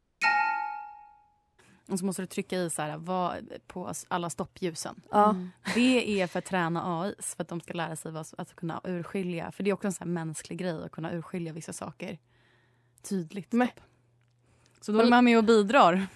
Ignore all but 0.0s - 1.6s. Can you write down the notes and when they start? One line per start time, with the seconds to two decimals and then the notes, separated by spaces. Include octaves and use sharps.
0.22 G#5 A5 F6 A#6 C#7 D#7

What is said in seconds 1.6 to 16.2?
Och så måste du trycka i så här, vad, på alla stoppljusen. Ja. Det är för att träna AI, för att de ska lära sig vad, att kunna urskilja. För det är också en sån här mänsklig grej att kunna urskilja vissa saker tydligt. Men- typ. Så då är man med och bidrar.